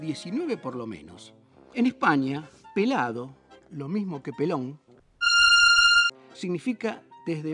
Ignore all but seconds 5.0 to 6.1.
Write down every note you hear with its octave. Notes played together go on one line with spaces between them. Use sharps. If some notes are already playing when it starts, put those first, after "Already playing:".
F6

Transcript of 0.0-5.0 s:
XIX por lo menos. En España, pelado, lo mismo que pelón,